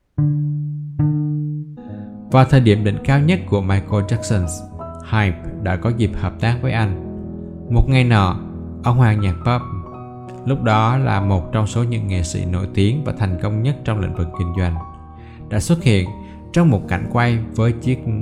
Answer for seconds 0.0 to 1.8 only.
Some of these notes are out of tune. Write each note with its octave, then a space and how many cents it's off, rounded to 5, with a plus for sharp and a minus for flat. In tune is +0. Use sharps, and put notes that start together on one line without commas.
D3 +15
D3 +35